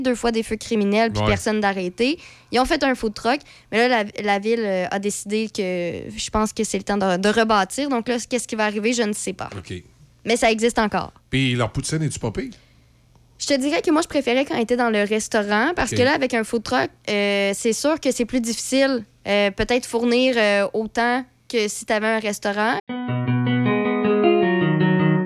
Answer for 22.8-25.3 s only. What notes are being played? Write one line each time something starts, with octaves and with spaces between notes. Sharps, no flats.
B3
B2
B2
B3
G#3
B3
G#3
F4
F#3
D#3
F#3
D#3